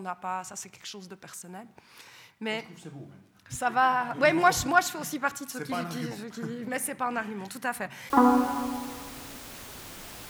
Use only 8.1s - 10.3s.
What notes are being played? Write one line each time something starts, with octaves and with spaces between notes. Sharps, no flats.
B3 C#4